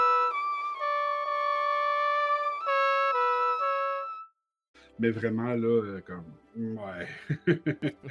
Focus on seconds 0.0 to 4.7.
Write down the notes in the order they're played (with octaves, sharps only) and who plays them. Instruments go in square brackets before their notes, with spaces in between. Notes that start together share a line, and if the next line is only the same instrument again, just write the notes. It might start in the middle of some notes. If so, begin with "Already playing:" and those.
Already playing: [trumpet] B4 [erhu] E6
[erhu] D6
[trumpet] D5 [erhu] C#6
[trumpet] D5
[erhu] D6
[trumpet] C#5 [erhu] E6
[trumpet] B4
C#5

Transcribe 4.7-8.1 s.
mais vraiment, là, euh, comme. Ouais.